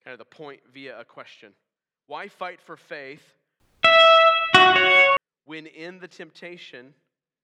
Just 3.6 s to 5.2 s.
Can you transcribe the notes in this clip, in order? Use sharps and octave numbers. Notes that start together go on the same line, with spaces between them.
E5
F#4
C#5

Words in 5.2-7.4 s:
when in the temptation,